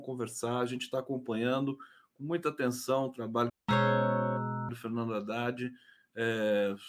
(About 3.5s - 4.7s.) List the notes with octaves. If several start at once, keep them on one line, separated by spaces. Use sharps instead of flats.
B2 G#3 C#4 C5 C#5 A#5 E6 F#6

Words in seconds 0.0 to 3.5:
conversar. A gente está acompanhando com muita atenção o trabalho